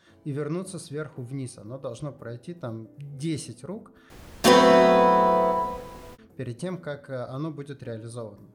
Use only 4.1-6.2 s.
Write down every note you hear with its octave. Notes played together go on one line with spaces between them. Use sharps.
F#3 A3 B3 C4 E4 B4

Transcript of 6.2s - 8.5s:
перед тем, как э, оно будет реализовано.